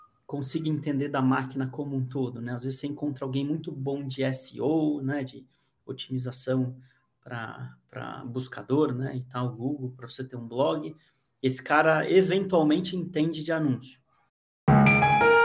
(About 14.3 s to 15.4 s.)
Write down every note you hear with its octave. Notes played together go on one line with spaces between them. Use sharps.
C#2
D7
G#5
A#4